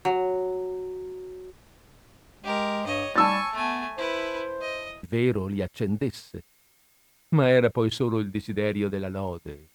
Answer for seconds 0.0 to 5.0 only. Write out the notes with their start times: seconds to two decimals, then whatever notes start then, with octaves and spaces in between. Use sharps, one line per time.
0.05 F#3
2.44 G#3 G4 A#4
2.86 G2 C#5 D#5
3.16 G3 G#5 A5 C#6 E6 A6
3.53 A3 B3 G#5
3.98 E4 B4 C5
4.61 D#5